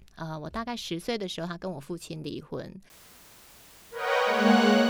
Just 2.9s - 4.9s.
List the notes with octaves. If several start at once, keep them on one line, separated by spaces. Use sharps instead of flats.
A#4 B4 C#5 D#5 F#5 G5
G#3 A#3 C#5 F#5 F#6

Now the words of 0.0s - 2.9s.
呃，我大概十岁的时候，他跟我父亲离婚。